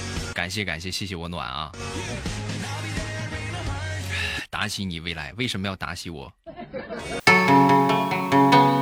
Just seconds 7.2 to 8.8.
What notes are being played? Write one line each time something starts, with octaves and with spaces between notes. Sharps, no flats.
F#3 A4
C#3
C#3
A3
F#3
C#3
C#3 B3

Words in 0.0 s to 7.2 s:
感谢感谢，谢谢我暖啊！打起你未来，为什么要打起我？